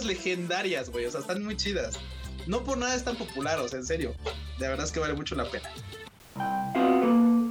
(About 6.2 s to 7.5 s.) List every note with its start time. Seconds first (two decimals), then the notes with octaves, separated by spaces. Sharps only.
6.36 C2 G5
6.75 B3 C4 F4 F#4 E5 F5
7.02 A#3 A4 B4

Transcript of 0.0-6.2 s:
legendarias, güey. O sea, están muy chidas. No por nada es tan popular, o sea, en serio. De verdad es que vale mucho la pena.